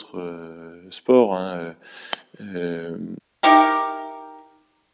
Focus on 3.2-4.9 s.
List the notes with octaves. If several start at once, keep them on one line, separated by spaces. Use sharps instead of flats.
D#4 E4 G4 A#4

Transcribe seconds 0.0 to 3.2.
euh, sports hein, euh,